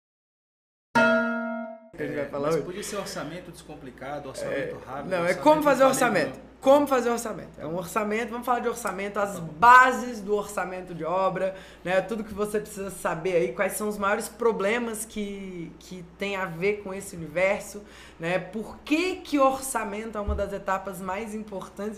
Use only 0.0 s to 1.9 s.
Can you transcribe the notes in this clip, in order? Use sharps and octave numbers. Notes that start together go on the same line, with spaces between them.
A#3 E5